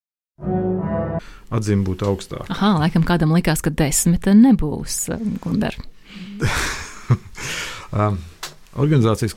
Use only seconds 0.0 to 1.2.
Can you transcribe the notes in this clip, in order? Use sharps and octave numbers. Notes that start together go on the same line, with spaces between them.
G#1 F#3
D2 G#2 E3